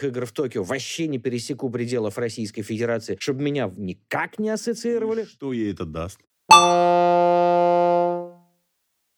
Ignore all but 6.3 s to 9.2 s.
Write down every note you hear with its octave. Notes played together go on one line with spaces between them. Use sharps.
F3 A5 D6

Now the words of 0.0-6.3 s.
игр в Токио вообще не пересеку пределов Российской Федерации, чтобы меня никак не ассоциировали. Что ей это даст?